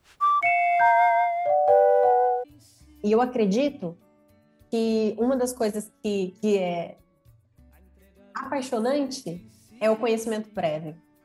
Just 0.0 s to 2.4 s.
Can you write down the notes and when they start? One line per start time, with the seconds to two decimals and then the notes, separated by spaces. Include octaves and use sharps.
0.21 D6
0.43 F5 C#7 E7
0.79 A#5 G6
1.46 D5 F#5
1.68 B4 D5 G5
2.03 F#5 G#5